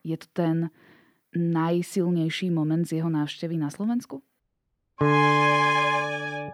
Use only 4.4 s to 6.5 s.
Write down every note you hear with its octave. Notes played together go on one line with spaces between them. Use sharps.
D3 D5 G#5 C6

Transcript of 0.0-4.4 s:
Je to ten najsilnejší moment z jeho návštevy na Slovensku?